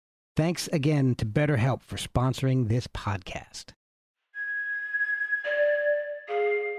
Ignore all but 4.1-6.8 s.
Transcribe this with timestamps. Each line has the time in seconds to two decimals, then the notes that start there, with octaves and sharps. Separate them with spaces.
4.34 G#6
5.45 D5
6.28 G#4 F5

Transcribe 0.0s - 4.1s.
Thanks again to BetterHelp for sponsoring this podcast.